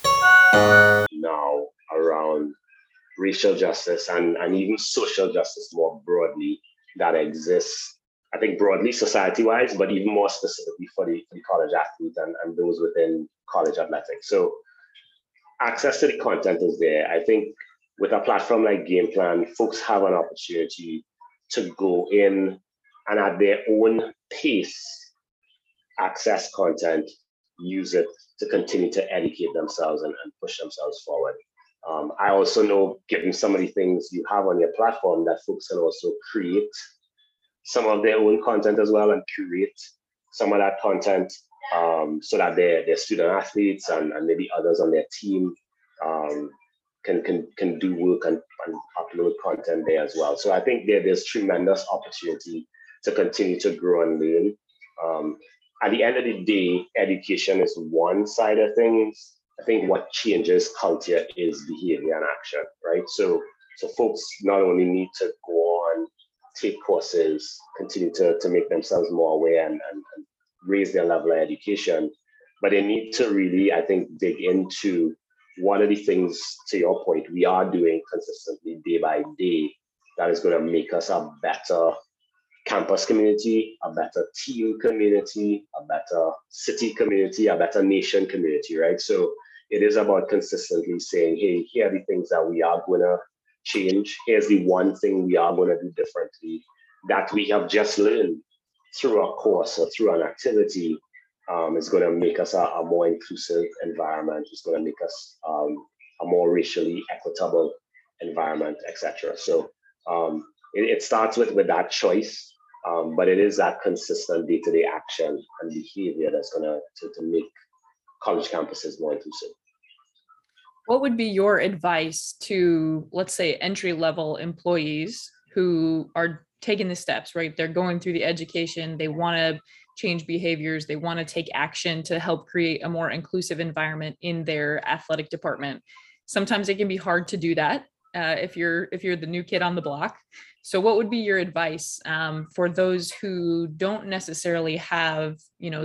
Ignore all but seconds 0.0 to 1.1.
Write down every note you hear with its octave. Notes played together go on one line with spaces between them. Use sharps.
C#5
F#5
G#2
F#5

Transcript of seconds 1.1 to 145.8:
now around racial justice and, and even social justice more broadly that exists, I think broadly society wise, but even more specifically for the, for the college athlete and, and those within college athletics. So access to the content is there. I think with a platform like Game Plan, folks have an opportunity to go in and at their own pace access content, use it to continue to educate themselves and, and push themselves forward. Um, I also know, given some of the things you have on your platform, that folks can also create some of their own content as well and curate some of that content um, so that their, their student athletes and, and maybe others on their team um, can, can, can do work and, and upload content there as well. So I think there, there's tremendous opportunity to continue to grow and learn. Um, at the end of the day, education is one side of things. I think what changes culture is behavior and action, right? So, so folks not only need to go on, take courses, continue to, to make themselves more aware and, and, and raise their level of education, but they need to really, I think, dig into what are the things, to your point, we are doing consistently day by day that is going to make us a better campus community, a better team community, a better city community, a better nation community, right? So it is about consistently saying, hey, here are the things that we are going to change. Here's the one thing we are going to do differently that we have just learned through a course or through an activity um, is going to make us a, a, more inclusive environment. It's going to make us um, a more racially equitable environment, etc. So um, it, it, starts with with that choice um, but it is that consistent day-to-day action and behavior that's going to, to make college campuses more inclusive. What would be your advice to, let's say, entry level employees who are taking the steps, right? They're going through the education, they want to change behaviors, they want to take action to help create a more inclusive environment in their athletic department. Sometimes it can be hard to do that uh, if you're if you're the new kid on the block. So, what would be your advice um, for those who don't necessarily have, you know,